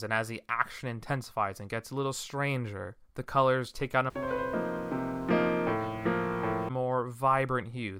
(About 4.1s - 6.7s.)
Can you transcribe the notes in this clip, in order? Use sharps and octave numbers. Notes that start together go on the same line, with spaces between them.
C3 C#5
C5
B4
C5
F3 A#3 D#4
C3
F3 A#3 D#4
A2
F3 A#3
A2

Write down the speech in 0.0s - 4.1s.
And as the action intensifies and gets a little stranger, the colors take on a